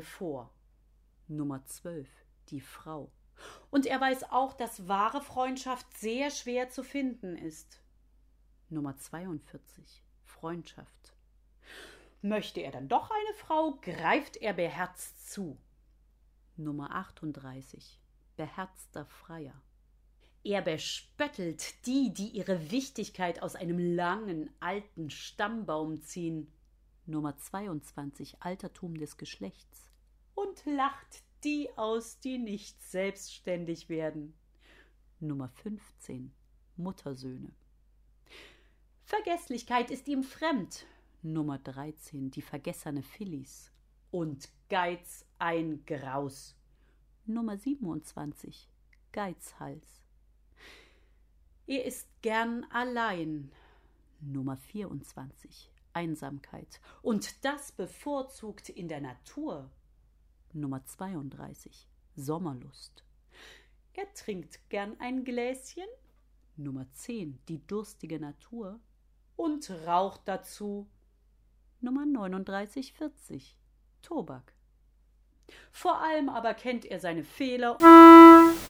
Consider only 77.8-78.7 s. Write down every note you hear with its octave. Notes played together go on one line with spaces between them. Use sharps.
E4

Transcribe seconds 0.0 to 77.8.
vor. Nummer 12. Die Frau. Und er weiß auch, dass wahre Freundschaft sehr schwer zu finden ist. Nummer 42. Freundschaft. Möchte er dann doch eine Frau, greift er beherzt zu. Nummer 38. Beherzter Freier. Er bespöttelt die, die ihre Wichtigkeit aus einem langen, alten Stammbaum ziehen. Nummer 22. Altertum des Geschlechts. Und lacht die aus, die nicht selbstständig werden. Nummer 15. Muttersöhne. Vergesslichkeit ist ihm fremd. Nummer 13. Die vergessene Phyllis. Und Geiz ein Graus. Nummer 27. Geizhals. Er ist gern allein. Nummer 24. Einsamkeit. Und das bevorzugt in der Natur. Nummer 32. Sommerlust. Er trinkt gern ein Gläschen. Nummer 10. Die durstige Natur. Und raucht dazu. Nummer 39, 40. Tobak. Vor allem aber kennt er seine Fehler